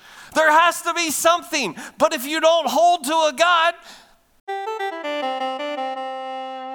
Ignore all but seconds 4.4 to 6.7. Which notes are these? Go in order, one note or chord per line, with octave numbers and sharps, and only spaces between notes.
G4
A4
G4
E4
D4
C4
C4
D4
C4
C4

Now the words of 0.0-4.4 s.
There has to be something. But if you don't hold to a God,